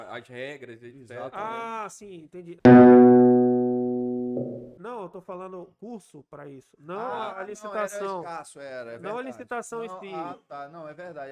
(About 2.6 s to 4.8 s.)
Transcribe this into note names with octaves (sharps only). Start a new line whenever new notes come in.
B2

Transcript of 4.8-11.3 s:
Não, eu tô falando curso para isso. Não Ah, a licitação. Não, era escasso, era. é Não a licitação em Não, si. Ah, tá. Não, é verdade.